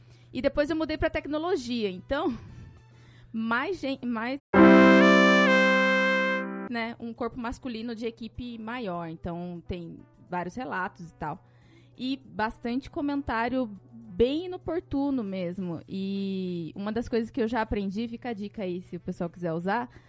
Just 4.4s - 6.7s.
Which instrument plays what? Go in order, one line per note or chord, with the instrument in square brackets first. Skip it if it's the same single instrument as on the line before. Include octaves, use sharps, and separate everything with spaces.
[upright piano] G3 C4 E4 [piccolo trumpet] C5
[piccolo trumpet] D5
C5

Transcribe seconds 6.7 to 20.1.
né, um corpo masculino de equipe maior, então tem vários relatos e tal. E bastante comentário bem inoportuno mesmo. E uma das coisas que eu já aprendi, fica a dica aí se o pessoal quiser usar,